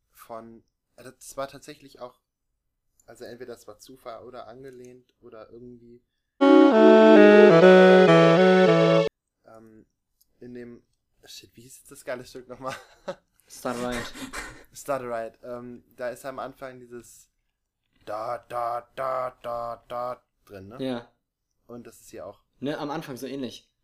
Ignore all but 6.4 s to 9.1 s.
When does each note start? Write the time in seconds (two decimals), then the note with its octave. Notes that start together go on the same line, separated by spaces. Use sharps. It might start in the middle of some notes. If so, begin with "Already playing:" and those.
Already playing: C#4 D#4 F#4
6.71 A3 D#4 F#4
7.16 G#3 F#4 A4
7.47 E3 B4 D#5
7.62 F#3
7.76 G#4 B4
8.07 E3 A4 C#5
8.37 F#3
8.52 A4 C#5
8.67 E3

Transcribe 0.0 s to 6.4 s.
von, äh, das war tatsächlich auch, also entweder das war Zufall oder angelehnt oder irgendwie